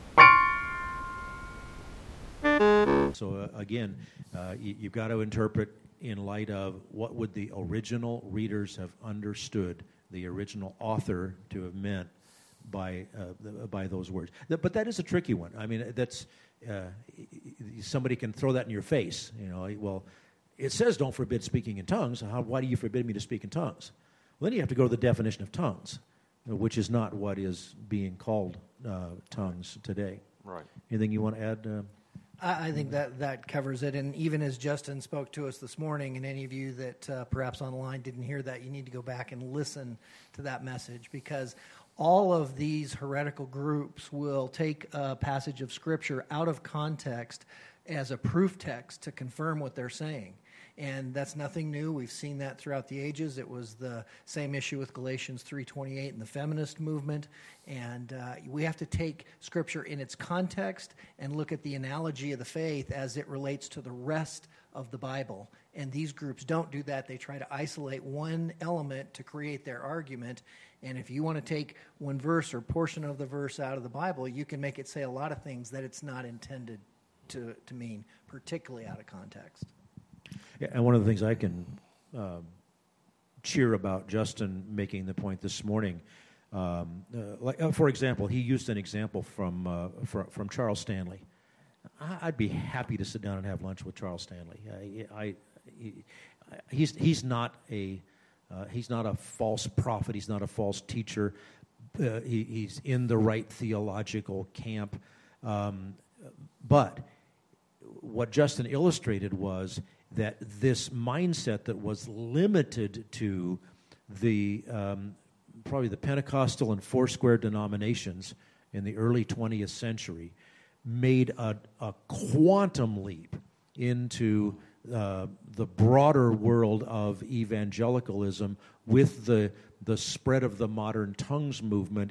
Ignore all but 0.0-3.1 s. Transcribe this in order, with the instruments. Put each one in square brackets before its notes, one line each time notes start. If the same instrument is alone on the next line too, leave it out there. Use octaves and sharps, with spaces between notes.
[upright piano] C6 C#6 F6 A6 C#7 D7
[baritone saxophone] D4
G#3
C#2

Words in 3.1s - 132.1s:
So uh, again, uh, you, you've got to interpret in light of what would the original readers have understood, the original author to have meant by uh, by those words. But that is a tricky one. I mean, that's uh, somebody can throw that in your face. You know, well, it says don't forbid speaking in tongues. How, why do you forbid me to speak in tongues? Well, then you have to go to the definition of tongues, which is not what is being called uh, tongues today. Right. Anything you want to add? Uh, I, I think that that covers it. And even as Justin spoke to us this morning, and any of you that uh, perhaps online didn't hear that, you need to go back and listen to that message because all of these heretical groups will take a passage of Scripture out of context as a proof text to confirm what they're saying. And that's nothing new. We've seen that throughout the ages. It was the same issue with Galatians 3:28 and the feminist movement. And uh, we have to take Scripture in its context and look at the analogy of the faith as it relates to the rest of the Bible. And these groups don't do that. They try to isolate one element to create their argument. And if you want to take one verse or portion of the verse out of the Bible, you can make it say a lot of things that it's not intended to, to mean, particularly out of context. Yeah, and one of the things I can um, cheer about Justin making the point this morning, um, uh, like uh, for example, he used an example from uh, from, from Charles Stanley. I'd be happy to sit down and have lunch with Charles Stanley. I, I he, he's he's not a uh, he's not a false prophet. He's not a false teacher. Uh, he, he's in the right theological camp. Um, but what Justin illustrated was that this mindset that was limited to the um, probably the Pentecostal and Foursquare denominations in the early 20th century made a, a quantum leap into uh, the broader world of evangelicalism with the the spread of the modern tongues movement